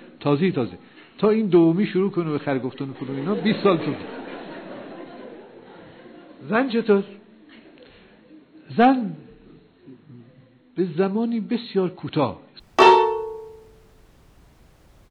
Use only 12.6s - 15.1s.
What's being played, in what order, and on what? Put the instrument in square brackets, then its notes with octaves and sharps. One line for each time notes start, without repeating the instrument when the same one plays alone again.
[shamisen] F#4 A4 A#4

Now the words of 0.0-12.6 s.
تازه تازه. تا این دومی شروع کنه به خر گفتن فلان اینا 20 سال طول زن چطور؟ زن به زمانی بسیار کوتاه